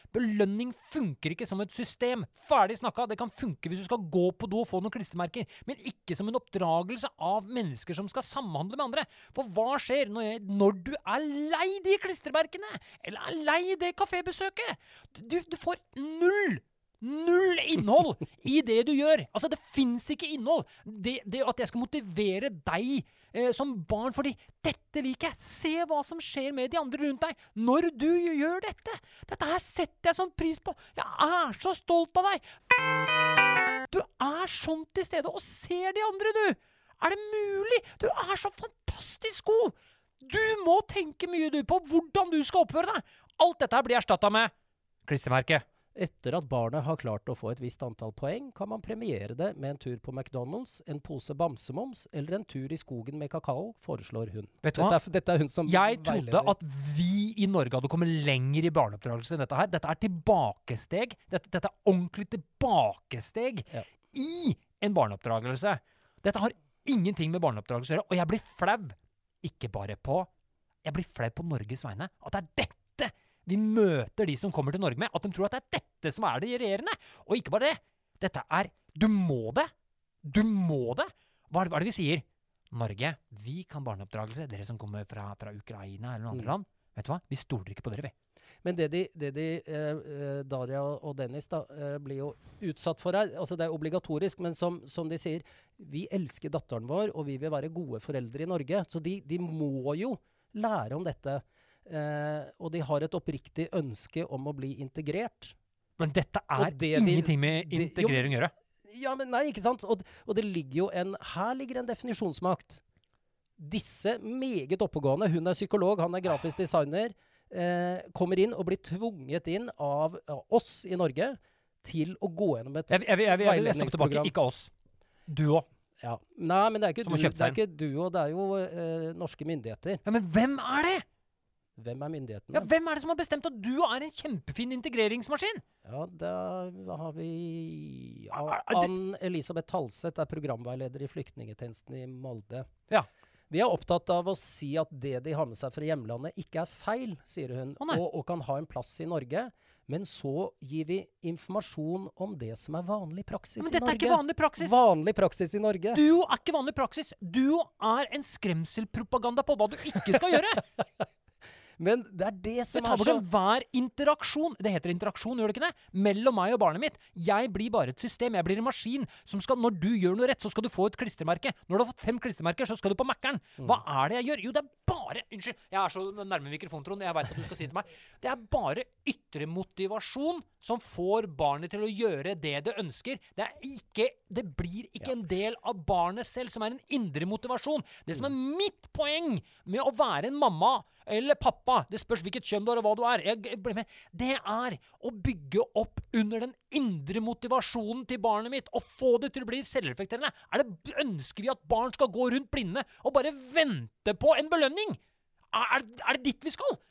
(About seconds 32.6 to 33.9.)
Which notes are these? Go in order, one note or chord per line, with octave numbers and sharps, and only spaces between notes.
B4
D#3 A4 C5
D#3 B4 D#5
C4 G4 B4
F#4 A4
C4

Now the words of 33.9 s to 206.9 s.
Du er sånn til stede og ser de andre, du! Er det mulig? Du er så fantastisk god! Du må tenke mye, du, på hvordan du skal oppføre deg! Alt dette her blir erstatta med klistremerke. Etter at barnet har klart å få et visst antall poeng, kan man premiere det med en tur på McDonald's, en pose bamsemums eller en tur i skogen med kakao, foreslår hun. Vet du hva? Dette er, dette er hun som Jeg trodde veileder. at vi i Norge hadde kommet lenger i barneoppdragelse enn dette her. Dette er tilbakesteg. Dette, dette er ordentlig tilbakesteg Ja. i en barneoppdragelse. Dette har ingenting med barneoppdragelse å gjøre, og jeg blir flau. Ikke bare på Jeg blir flau på Norges vegne. At det er dette vi møter de som kommer til Norge med. At de tror at det er dette som er det regjerende. Og ikke bare det. Dette er Du må det! Du må det! Hva er det, hva er det vi sier? Norge, vi kan barneoppdragelse. Dere som kommer fra, fra Ukraina eller noen andre Mm. land. Vet du hva? Vi stoler ikke på dere, vi. Men det de, det de eh, eh, Daria og Dennis da, eh, blir jo utsatt for her altså Det er obligatorisk, men som, som de sier, vi elsker datteren vår, og vi vil være gode foreldre i Norge. Så de, de må jo lære om dette. Eh, og de har et oppriktig ønske om å bli integrert. Men dette er det ingenting med integrering å gjøre. Ja, men nei, ikke sant? Og, og det ligger jo en Her ligger en definisjonsmakt. Disse meget oppegående, hun er psykolog, han er grafisk designer, eh, kommer inn og blir tvunget inn av, av oss i Norge til å gå gjennom et Jeg, jeg, jeg, jeg, tilbake. Ikke oss. Du òg. ja. Nei, men det er ikke du, det er ikke du og det er jo eh, norske myndigheter. Ja, men hvem er det? Hvem er myndighetene? Ja, Hvem er det som har bestemt at du er en kjempefin integreringsmaskin? Ja, da har vi ja, Er- er det- Ann Elisabeth Talseth er programveileder i Flyktningetjenesten i Molde. Ja. Vi er opptatt av å si at det de har med seg fra hjemlandet, ikke er feil, sier hun, oh, og, og kan ha en plass i Norge. Men så gir vi informasjon om det som er vanlig praksis Men i dette er ikke vanlig praksis. Vanlig praksis i Norge. Du er ikke vanlig praksis. Du er en skremselpropaganda på hva du ikke skal gjøre. Men det er det Det som tar er bort så enhver interaksjon. Det heter interaksjon, gjør det ikke det? Mellom meg og barnet mitt. Jeg blir bare et system. Jeg blir en maskin som skal Når du gjør noe rett, så skal du få et klistremerke. Når du har fått fem klistremerker, så skal du på Mækkern. Hva er det jeg gjør? Jo, det er bare Unnskyld, jeg er så nærme mikrofonen, Trond. Jeg veit at du skal si det til meg. Det er bare ytre motivasjon som får barnet til å gjøre det det ønsker. Det er ikke Det blir ikke en del av barnet selv, som er en indre motivasjon. Det som er mitt poeng med å være en mamma eller pappa, det spørs hvilket kjønn du har og hva du er, jeg, med, det er å bygge opp under den indre motivasjonen til barnet mitt og få det til å bli selvreflekterende. Er det, ønsker vi at barn skal gå rundt blinde og bare vente på en belønning? Er, er det dit vi skal?